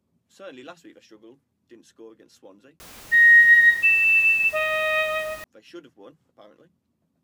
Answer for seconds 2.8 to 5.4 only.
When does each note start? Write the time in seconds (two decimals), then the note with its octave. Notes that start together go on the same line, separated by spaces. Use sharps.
3.12 A#6
3.83 E7
4.53 D#5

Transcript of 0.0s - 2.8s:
Certainly last week they struggled, didn't score against Swansea.